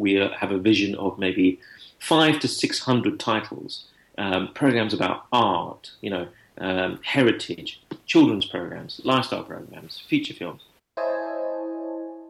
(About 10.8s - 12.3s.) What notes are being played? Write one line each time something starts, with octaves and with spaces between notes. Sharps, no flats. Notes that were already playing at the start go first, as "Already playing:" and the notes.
E4 C5 C#5 D#5 G#5 A5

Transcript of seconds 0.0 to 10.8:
We have a vision of maybe five to six hundred titles um, programs about art, you know, um, heritage, children's programs, lifestyle programs, feature films,